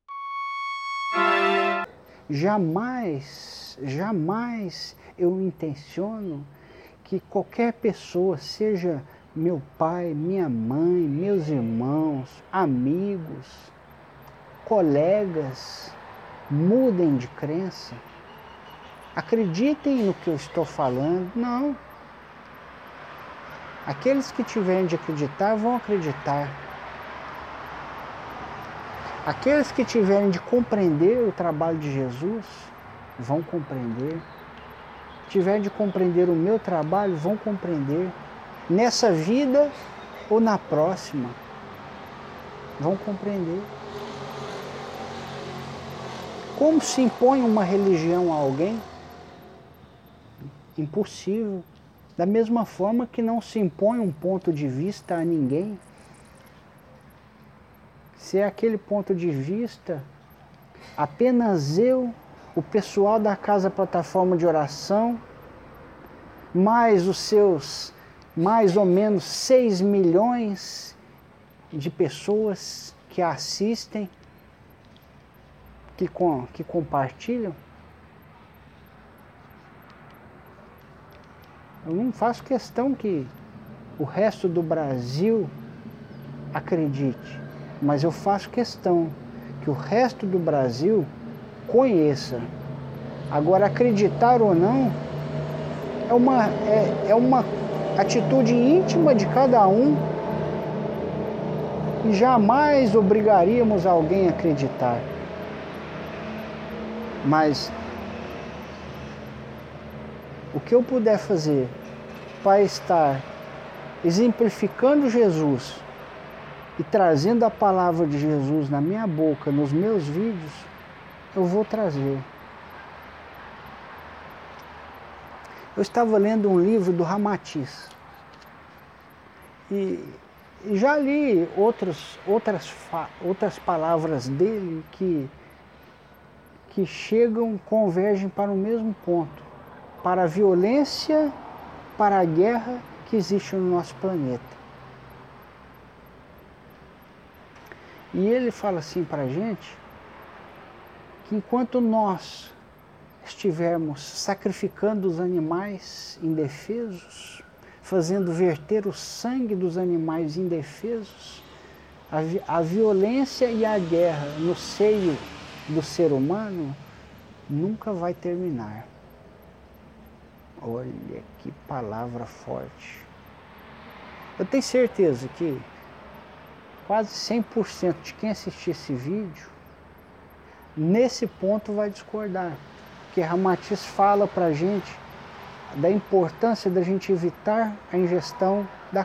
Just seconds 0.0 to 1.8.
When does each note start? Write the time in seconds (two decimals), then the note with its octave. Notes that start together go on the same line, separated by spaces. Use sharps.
0.10 C#6
1.14 G3 F4 E5 A5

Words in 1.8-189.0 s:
Jamais, jamais eu intenciono que qualquer pessoa, seja meu pai, minha mãe, meus irmãos, amigos, colegas, mudem de crença acreditem no que eu estou falando. Não. Aqueles que tiverem de acreditar vão acreditar. Aqueles que tiverem de compreender o trabalho de Jesus vão compreender. Tiverem de compreender o meu trabalho vão compreender. Nessa vida ou na próxima vão compreender. Como se impõe uma religião a alguém? impossível. Da mesma forma que não se impõe um ponto de vista a ninguém. Se é aquele ponto de vista, apenas eu, o pessoal da Casa Plataforma de Oração, mais os seus mais ou menos 6 milhões de pessoas que assistem, que, com, que compartilham, Eu não faço questão que o resto do Brasil acredite, mas eu faço questão que o resto do Brasil conheça. Agora, acreditar ou não é uma, é, é uma atitude íntima de cada um e jamais obrigaríamos alguém a acreditar. Mas o que eu puder fazer para estar exemplificando Jesus e trazendo a palavra de Jesus na minha boca, nos meus vídeos, eu vou trazer. Eu estava lendo um livro do Ramatiz e, já li outros, outras, outras palavras dele que, que chegam, convergem para o mesmo ponto para a violência, para a guerra que existe no nosso planeta. E ele fala assim para a gente que enquanto nós estivermos sacrificando os animais indefesos, fazendo verter o sangue dos animais indefesos, a, vi a violência e a guerra no seio do ser humano nunca vai terminar. Olha que palavra forte. Eu tenho certeza que quase 100% de quem assistir esse vídeo, nesse ponto vai discordar. Porque Ramatiz fala para gente da importância da gente evitar a ingestão da